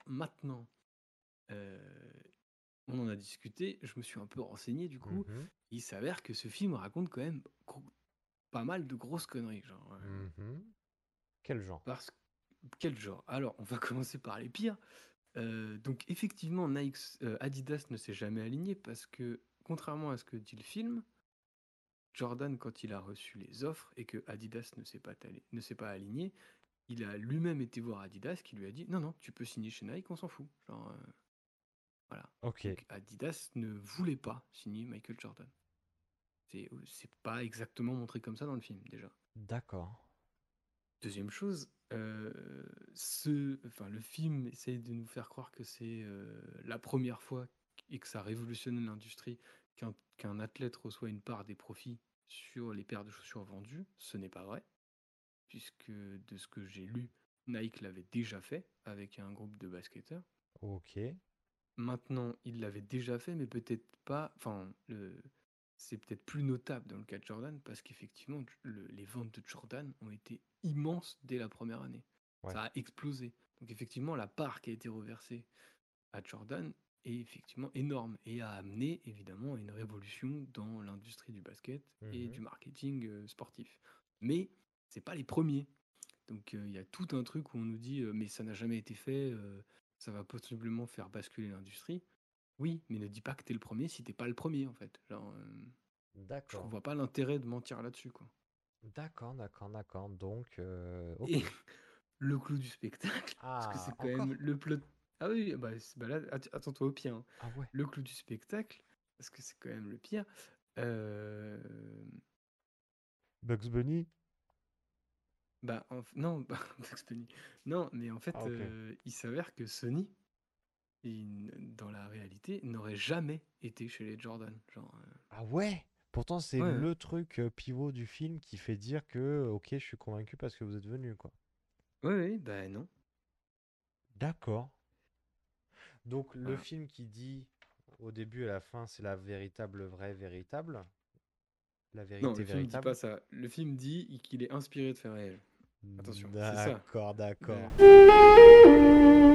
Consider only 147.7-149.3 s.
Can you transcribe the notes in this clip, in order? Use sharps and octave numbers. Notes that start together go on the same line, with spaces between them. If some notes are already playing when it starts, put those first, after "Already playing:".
G4
G#4
A#4
D4